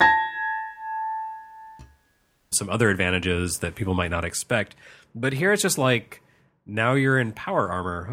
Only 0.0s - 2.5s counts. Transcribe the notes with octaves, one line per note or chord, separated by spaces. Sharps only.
A5 G#6 A#6